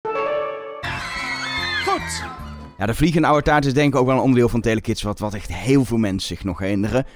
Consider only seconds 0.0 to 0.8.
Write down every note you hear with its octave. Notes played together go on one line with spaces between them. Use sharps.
A4
C#5
D5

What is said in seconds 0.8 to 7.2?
Goed. Ja, de vliegende oude taart is denk ik ook wel een onderdeel van Telekids wat, wat echt heel veel mensen zich nog herinneren.